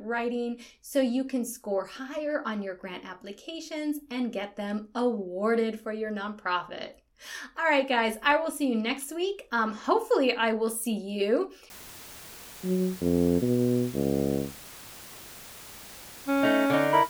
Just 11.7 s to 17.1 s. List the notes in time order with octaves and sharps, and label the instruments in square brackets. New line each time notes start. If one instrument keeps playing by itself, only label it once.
[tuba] F#3
F2
B2
C#2
[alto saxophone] C#4
[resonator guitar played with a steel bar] A3 D#4
D3 D#4
[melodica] E4 A#4 B5